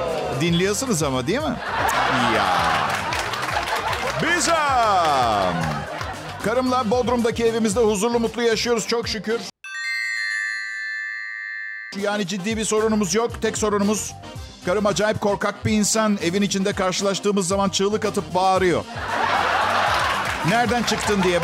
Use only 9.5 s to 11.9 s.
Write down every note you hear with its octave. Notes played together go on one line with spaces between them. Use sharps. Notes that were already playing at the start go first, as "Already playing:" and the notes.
D6 G6 E7
A#6
C7
B6
A#6
A6
A6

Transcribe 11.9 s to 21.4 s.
Yani ciddi bir sorunumuz yok. Tek sorunumuz karım acayip korkak bir insan. Evin içinde karşılaştığımız zaman çığlık atıp bağırıyor. Nereden çıktın diye.